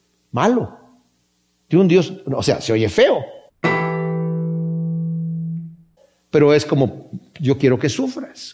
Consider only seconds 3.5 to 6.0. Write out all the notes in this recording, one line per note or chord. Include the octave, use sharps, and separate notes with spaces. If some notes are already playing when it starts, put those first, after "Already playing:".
E3 E4 G4 A4